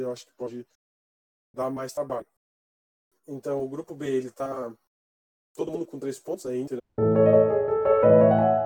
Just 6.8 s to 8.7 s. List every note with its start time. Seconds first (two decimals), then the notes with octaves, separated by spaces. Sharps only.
6.98 A2 E3 A4
7.15 A4 C#5
7.26 D#5
7.33 A4 C#5
7.50 G#4
7.68 A4
7.85 A4 C#5
8.03 A2 E3 B4 D#5
8.21 C#5 E5
8.31 F#5
8.38 E5 G#5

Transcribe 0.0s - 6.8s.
eu acho que pode dar mais trabalho. Então, o grupo B, ele tá todo mundo com três pontos, a Inter,